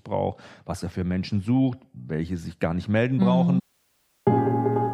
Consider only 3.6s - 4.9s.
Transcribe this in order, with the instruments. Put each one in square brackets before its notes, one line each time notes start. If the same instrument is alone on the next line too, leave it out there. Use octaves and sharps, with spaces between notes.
[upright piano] A#2 G3 C#4 G#4
G4
G#4
G#4
G#4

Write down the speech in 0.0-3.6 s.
braucht, was er für Menschen sucht, welche sich gar nicht melden brauchen. Mhm brauchen, mhm.